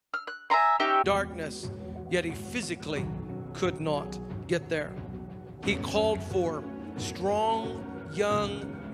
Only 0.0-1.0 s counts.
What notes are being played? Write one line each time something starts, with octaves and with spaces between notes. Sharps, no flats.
F6
F#6
E5 G#5 A#5 C6
C#4 D#4 G4 E5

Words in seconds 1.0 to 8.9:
darkness, yet he physically could not get there. He called for strong young